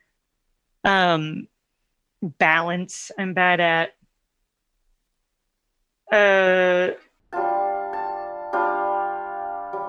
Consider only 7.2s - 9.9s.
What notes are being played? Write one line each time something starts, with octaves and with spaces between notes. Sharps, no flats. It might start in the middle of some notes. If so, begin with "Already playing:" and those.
G3 D4 F4 A5
A5
G3 D4 F4
G3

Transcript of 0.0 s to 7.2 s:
um balance. I'm bad at uh